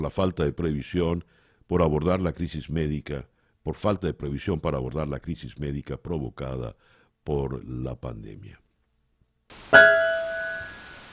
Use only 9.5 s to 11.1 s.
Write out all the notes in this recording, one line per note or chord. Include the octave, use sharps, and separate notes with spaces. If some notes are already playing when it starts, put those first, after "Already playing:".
E5 F6 F#6 G#6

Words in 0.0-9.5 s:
la falta de previsión, por abordar la crisis médica, por falta de previsión para abordar la crisis médica provocada por la pandemia.